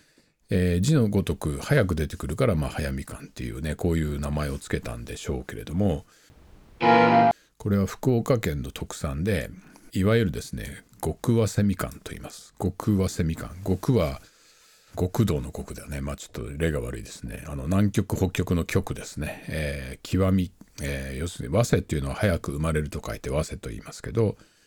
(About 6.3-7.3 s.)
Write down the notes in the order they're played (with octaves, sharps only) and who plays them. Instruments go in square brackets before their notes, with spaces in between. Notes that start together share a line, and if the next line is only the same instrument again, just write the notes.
[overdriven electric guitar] A#2 E3 [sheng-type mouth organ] F4 A#4 B4 [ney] G#5
[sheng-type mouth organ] G4 [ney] F5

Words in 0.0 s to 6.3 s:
えー字のごとく早く出てくるからまあ早みかんっていうねこういう名前をつけたんでしょうけれども